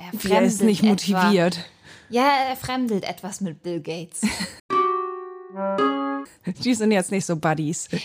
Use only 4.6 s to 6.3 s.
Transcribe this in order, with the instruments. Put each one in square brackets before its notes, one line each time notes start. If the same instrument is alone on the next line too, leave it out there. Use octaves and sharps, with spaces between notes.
[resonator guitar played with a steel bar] F#4 G4
[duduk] G3
[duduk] C#4 [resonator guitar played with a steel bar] G#4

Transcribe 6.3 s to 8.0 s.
Die sind jetzt nicht so Buddies.